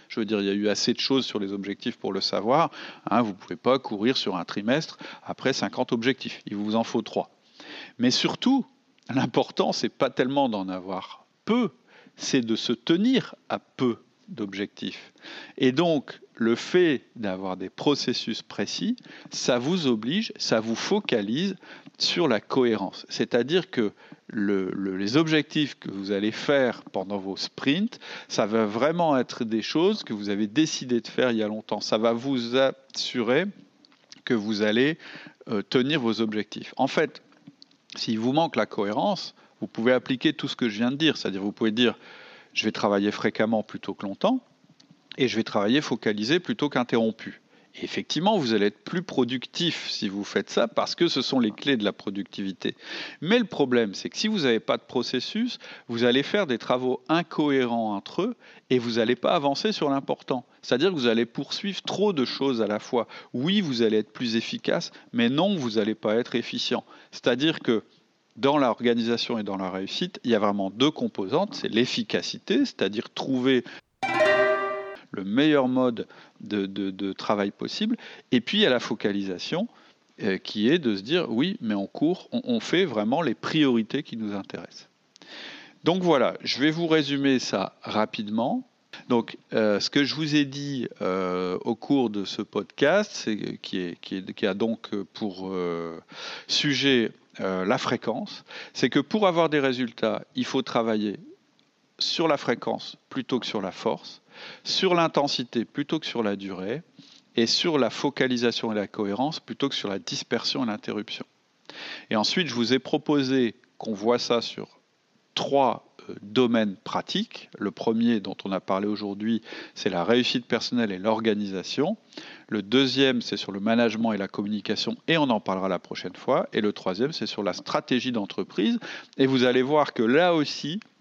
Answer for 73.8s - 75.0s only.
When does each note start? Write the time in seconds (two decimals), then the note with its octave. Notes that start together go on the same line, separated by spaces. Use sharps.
74.03 G5
74.08 E4
74.14 F4
74.20 D#5
74.25 G4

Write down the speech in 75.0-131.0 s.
le meilleur mode de, travail possible, et puis il y a la focalisation, qui est de se dire oui, mais en cours, on, fait vraiment les priorités qui nous intéressent. Donc voilà, je vais vous résumer ça rapidement. Donc, euh, ce que je vous ai dit euh, au cours de ce podcast, qui, a donc pour euh, sujet la fréquence, c'est que pour avoir des résultats, il faut travailler sur la fréquence plutôt que sur la force, sur l'intensité plutôt que sur la durée, et sur la focalisation et la cohérence plutôt que sur la dispersion et l'interruption. Et ensuite, je vous ai proposé qu'on voit ça sur trois domaines pratiques. Le premier dont on a parlé aujourd'hui, c'est la réussite personnelle et l'organisation. Le deuxième, c'est sur le management et la communication, et on en parlera la prochaine fois. Et le troisième, c'est sur la stratégie d'entreprise. Et vous allez voir que là aussi,